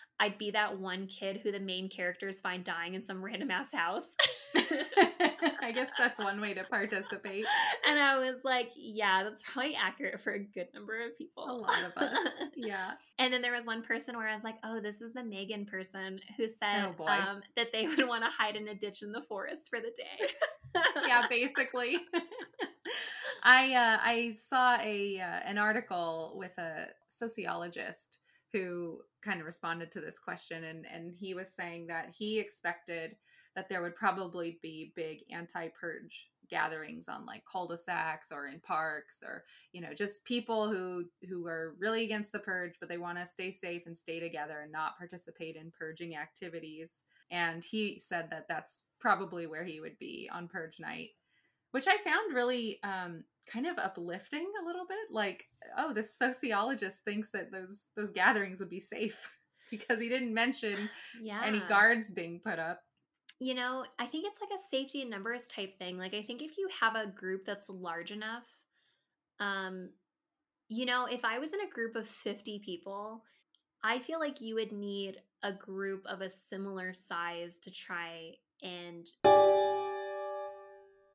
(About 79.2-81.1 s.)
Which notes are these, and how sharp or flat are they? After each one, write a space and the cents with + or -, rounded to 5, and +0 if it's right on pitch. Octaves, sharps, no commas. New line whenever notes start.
G4 +0 D5 +0 G#5 +0